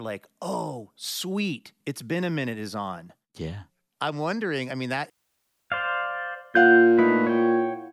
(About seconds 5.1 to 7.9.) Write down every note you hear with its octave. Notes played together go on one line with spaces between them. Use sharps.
C5 D5 F5
A#2 F4 F5 F#5 G6
A3 D#4 E4 B4
C#5 G5